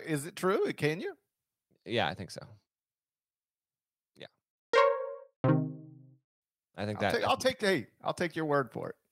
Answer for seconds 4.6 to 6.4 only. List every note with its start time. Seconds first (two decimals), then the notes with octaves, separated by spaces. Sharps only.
4.73 A#4 C5 C#5
5.44 C3 D#3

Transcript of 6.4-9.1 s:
I think I'll that. Take, I'll take. Hey, I'll take your word for it.